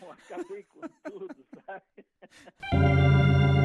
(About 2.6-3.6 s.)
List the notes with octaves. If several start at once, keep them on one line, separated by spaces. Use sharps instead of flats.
G5
F2 C#3 G3 F5
F2 C#3 G3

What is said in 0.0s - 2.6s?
acabei com tudo, sabe?